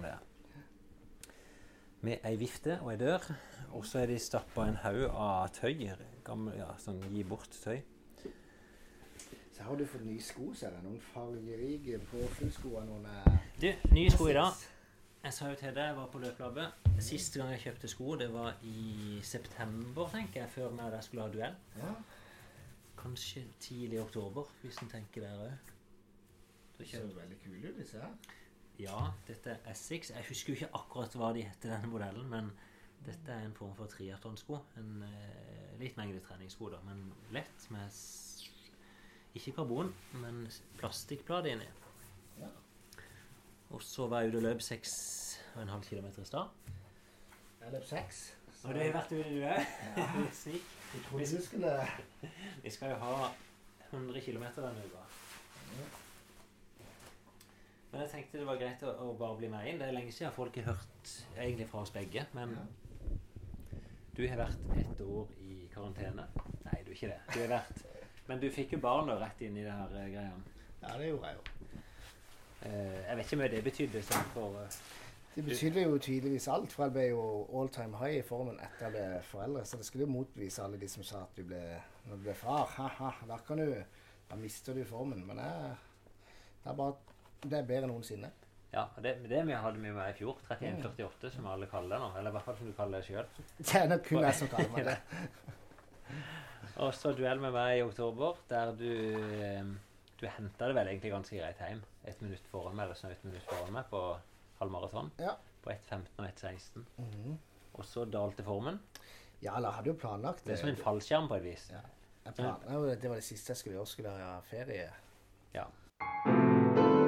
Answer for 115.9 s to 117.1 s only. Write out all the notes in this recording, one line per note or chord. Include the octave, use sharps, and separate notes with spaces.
G#5 C#6 C7
A2 C3 F3 B3 F#4
D#3 G3 C4 F4 A4 B4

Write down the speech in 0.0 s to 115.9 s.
om det er. Med ei vifte og ei dør. Og så er de stappa en haug av tøy. Gammel, ja, sånn gi bort-tøy. Så har du fått nye sko, så er det noen fargerike påfyllsko og noen eh, Du, nye sko i dag. Jeg sa jo til deg, jeg var på løplabbet. Siste gang jeg kjøpte sko, det var i september, tenker jeg, før vi skulle ha duell. Ja. Kanskje tidlig i oktober, hvis en tenker der òg. Det ser veldig kule ut, disse her. Ja, dette er Essex. Jeg husker jo ikke akkurat hva de heter, denne modellen, men dette er en form for triatonsko. En eh, litt mengde treningssko, da, men lett med ikke karbon, men plastikkblad inni. Ja. Og så var jeg ute og løp 6,5 km i stad. Jeg løp 6. så- Og du har vært ute, du òg? Snik. Trodde du skulle Vi skal jo ha 100 km denne uka. Men jeg tenkte det var greit å, å bare bli med inn. Det er lenge siden folk har hørt egentlig fra oss begge. Men du har vært ett år i karantene. Nei, du er ikke det. Du har vært Men du fikk jo barna rett inn i det her eh, greia. Ja, det gjorde jeg jo. Eh, jeg vet ikke hva mye det betydde sånn for eh, Det betydde jo tydeligvis alt, for jeg ble jo all time high i formen etter jeg ble foreldre. Så det skulle jo motbevise alle de som sa at du ble, når du ble far, ha-ha, da kan du Da mister du formen. Men jeg, det er bare Det er bedre enn noensinne. Ja, det, det vi hadde vi med i fjor. 3148, som alle kaller det nå. Eller i hvert fall som du kaller det sjøl. Det er nok kun jeg som kaller meg det. Og så duell med meg i oktober, der du eh, Du henta det vel egentlig ganske greit hjem. Et minutt foran meg, eller snaut minutt foran meg på halvmaraton. Ja. På 1.15 og 1.16. Mhm. Og så dalte formen. Ja, eller hadde jo planlagt Det er som en fallskjerm på et vis. Ja. Jeg planla jo Det var det siste jeg skulle gjøre. Skulle ha ferie. Ja.